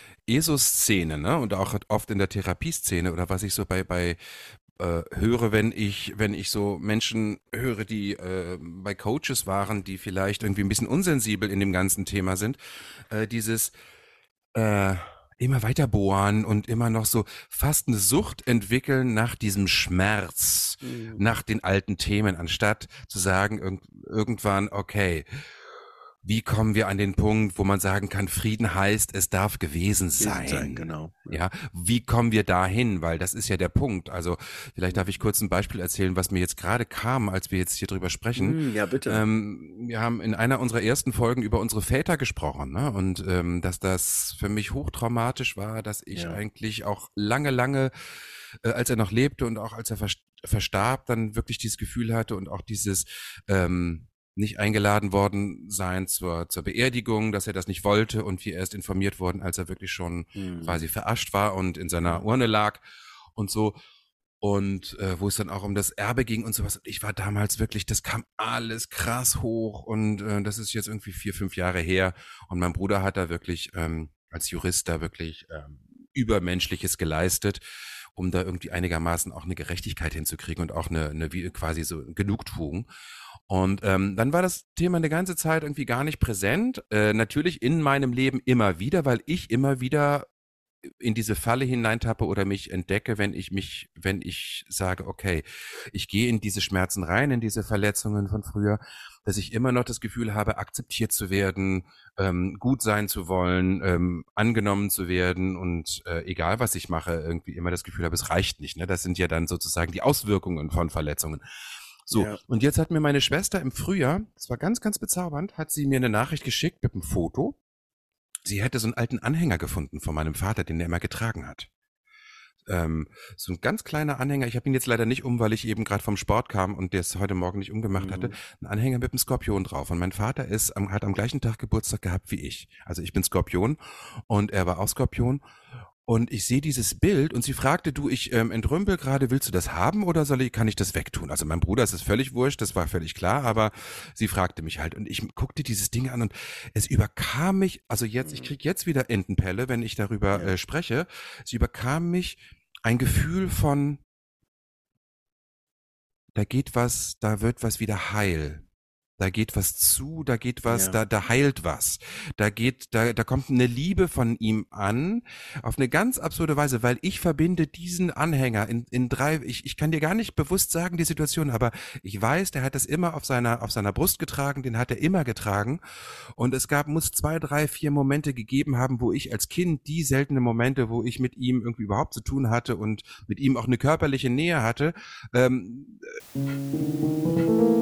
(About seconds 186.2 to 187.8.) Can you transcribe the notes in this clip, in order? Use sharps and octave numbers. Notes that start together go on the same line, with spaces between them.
C#3
D#3
D3
D#3
E3
E3
A3
A#3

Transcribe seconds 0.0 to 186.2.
ESO-Szene, ne? Und auch oft in der Therapieszene oder was ich so bei, bei, äh, höre, wenn ich, wenn ich so Menschen höre, die äh, bei Coaches waren, die vielleicht irgendwie ein bisschen unsensibel in dem ganzen Thema sind, äh, dieses äh, immer weiter bohren und immer noch so fast eine Sucht entwickeln nach diesem Schmerz, Mhm. nach den alten Themen, anstatt zu sagen irg irgendwann, okay, wie kommen wir an den Punkt, wo man sagen kann, Frieden heißt, es darf gewesen sein. sein genau. Ja. ja, wie kommen wir dahin? Weil das ist ja der Punkt. Also vielleicht darf ich kurz ein Beispiel erzählen, was mir jetzt gerade kam, als wir jetzt hier drüber sprechen. Mm, ja, bitte. Ähm, wir haben in einer unserer ersten Folgen über unsere Väter gesprochen, ne? Und ähm, dass das für mich hochtraumatisch war, dass ich ja. eigentlich auch lange, lange äh, als er noch lebte und auch als er verstarb, dann wirklich dieses Gefühl hatte und auch dieses ähm, nicht eingeladen worden sein zur, zur Beerdigung, dass er das nicht wollte und wir erst informiert wurden, als er wirklich schon mhm. quasi verascht war und in seiner Urne lag und so. Und äh, wo es dann auch um das Erbe ging und sowas. Ich war damals wirklich, das kam alles krass hoch und äh, das ist jetzt irgendwie vier, fünf Jahre her. Und mein Bruder hat da wirklich ähm, als Jurist da wirklich ähm, Übermenschliches geleistet um da irgendwie einigermaßen auch eine Gerechtigkeit hinzukriegen und auch eine, eine quasi so Genugtuung. Und ähm, dann war das Thema eine ganze Zeit irgendwie gar nicht präsent. Äh, natürlich in meinem Leben immer wieder, weil ich immer wieder in diese Falle hineintappe oder mich entdecke, wenn ich mich, wenn ich sage, okay, ich gehe in diese Schmerzen rein, in diese Verletzungen von früher, dass ich immer noch das Gefühl habe, akzeptiert zu werden, ähm, gut sein zu wollen, ähm, angenommen zu werden und äh, egal was ich mache, irgendwie immer das Gefühl habe, es reicht nicht. Ne? Das sind ja dann sozusagen die Auswirkungen von Verletzungen. So, ja. und jetzt hat mir meine Schwester im Frühjahr, das war ganz, ganz bezaubernd, hat sie mir eine Nachricht geschickt mit einem Foto sie hätte so einen alten Anhänger gefunden von meinem Vater, den er immer getragen hat. Ähm, so ein ganz kleiner Anhänger. Ich habe ihn jetzt leider nicht um, weil ich eben gerade vom Sport kam und der es heute Morgen nicht umgemacht mhm. hatte. Ein Anhänger mit einem Skorpion drauf. Und mein Vater ist, hat am gleichen Tag Geburtstag gehabt wie ich. Also ich bin Skorpion und er war auch Skorpion. Und ich sehe dieses Bild und sie fragte, du, ich ähm, entrümpel gerade, willst du das haben oder soll ich, kann ich das wegtun? Also mein Bruder ist es völlig wurscht, das war völlig klar, aber sie fragte mich halt und ich guckte dieses Ding an und es überkam mich, also jetzt, ich krieg jetzt wieder Entenpelle, wenn ich darüber äh, spreche, es überkam mich ein Gefühl von, da geht was, da wird was wieder heil da geht was zu, da geht was, ja. da, da heilt was. Da geht, da, da kommt eine Liebe von ihm an, auf eine ganz absurde Weise, weil ich verbinde diesen Anhänger in, in drei, ich, ich kann dir gar nicht bewusst sagen, die Situation, aber ich weiß, der hat das immer auf seiner, auf seiner Brust getragen, den hat er immer getragen. Und es gab, muss zwei, drei, vier Momente gegeben haben, wo ich als Kind die seltenen Momente, wo ich mit ihm irgendwie überhaupt zu tun hatte und mit ihm auch eine körperliche Nähe hatte. Ähm,